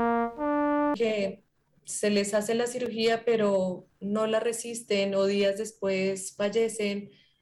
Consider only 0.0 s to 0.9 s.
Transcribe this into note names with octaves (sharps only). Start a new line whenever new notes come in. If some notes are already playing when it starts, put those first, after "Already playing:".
Already playing: A#3
D4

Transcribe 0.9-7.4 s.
que se les hace la cirugía pero no la resisten o días después fallecen.